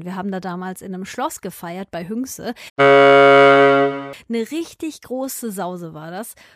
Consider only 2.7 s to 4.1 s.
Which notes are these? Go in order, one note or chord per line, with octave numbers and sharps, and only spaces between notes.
C#3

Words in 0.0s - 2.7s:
Wir haben da damals in einem Schloss gefeiert bei Hüngse.